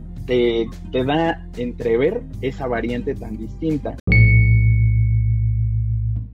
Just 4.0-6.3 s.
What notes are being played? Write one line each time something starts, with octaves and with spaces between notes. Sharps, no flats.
A#1 A2 C#7